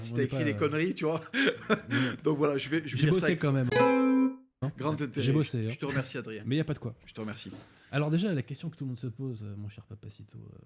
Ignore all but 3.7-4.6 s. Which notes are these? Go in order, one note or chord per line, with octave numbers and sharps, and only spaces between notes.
C4 G#4 B4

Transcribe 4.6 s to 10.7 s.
hein. grand intérêt. J'ai bossé. hein. Je te remercie Adrien. Mais il n'y a pas de quoi. Je te remercie. Alors déjà, la question que tout le monde se pose, euh, mon cher Papacito,